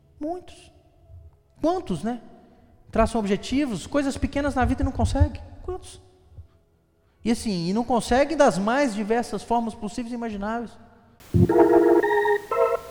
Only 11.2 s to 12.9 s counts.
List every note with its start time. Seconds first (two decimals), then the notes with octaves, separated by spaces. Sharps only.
11.34 F2 G#2 C3 F3
11.49 E4 F4 G#4 A#4
12.03 G#4 A#5
12.51 A#4 C5 E5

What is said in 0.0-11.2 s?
Muitos. Quantos, né? Traçam objetivos, coisas pequenas na vida e não conseguem. Quantos? E assim, e não conseguem das mais diversas formas possíveis e imagináveis.